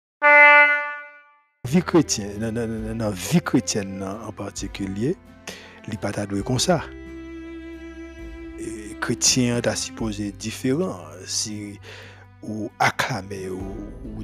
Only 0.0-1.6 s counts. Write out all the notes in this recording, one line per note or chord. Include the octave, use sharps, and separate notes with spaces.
D4